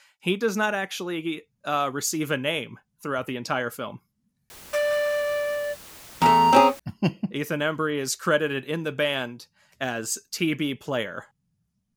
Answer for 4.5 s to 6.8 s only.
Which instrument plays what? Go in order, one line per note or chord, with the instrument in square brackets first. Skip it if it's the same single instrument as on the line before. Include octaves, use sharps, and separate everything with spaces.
[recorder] D5
[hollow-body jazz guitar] E2 A3 [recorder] A#5
[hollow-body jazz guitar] C4 C#4 G#4